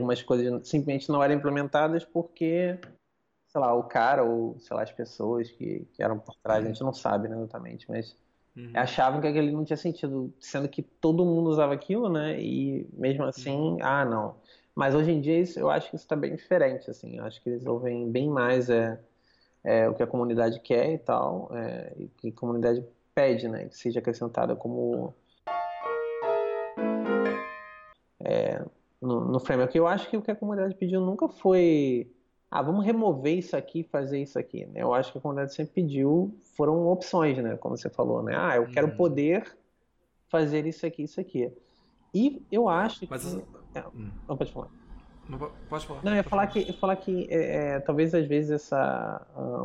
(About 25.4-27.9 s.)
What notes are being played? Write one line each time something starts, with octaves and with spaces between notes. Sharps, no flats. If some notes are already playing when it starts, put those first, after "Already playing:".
D#5 F5 A5 C#6
A#4 D#5 C#6
G#4 A#4 E5 A5 A#5
A3 C#4 E4 B4
G#3 C4 F4 A#4
D#5 C6 G#6 A6 C7 D7